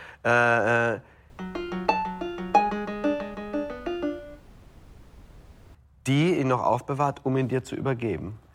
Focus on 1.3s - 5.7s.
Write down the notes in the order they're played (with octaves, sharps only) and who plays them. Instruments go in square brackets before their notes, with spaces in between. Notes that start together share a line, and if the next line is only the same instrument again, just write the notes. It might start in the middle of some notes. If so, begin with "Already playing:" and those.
[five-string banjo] F#3
F4
F#3
F#3 A5
F#3
F4
F#3
G#3 G#5
G#3
G#3
D4
G#3
G#3
D4
B3
F4
D4